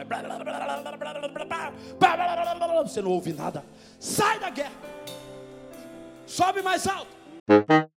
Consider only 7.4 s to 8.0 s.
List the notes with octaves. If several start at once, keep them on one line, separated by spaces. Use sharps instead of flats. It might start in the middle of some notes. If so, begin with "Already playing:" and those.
G#2
D#3